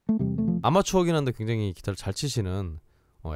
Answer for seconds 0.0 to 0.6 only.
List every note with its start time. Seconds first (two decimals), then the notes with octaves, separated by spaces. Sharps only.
0.09 A3
0.19 E2 C3 G3
0.38 A3
0.48 F3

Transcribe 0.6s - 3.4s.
아마추어긴 한데 굉장히 기타를 잘 치시는 어,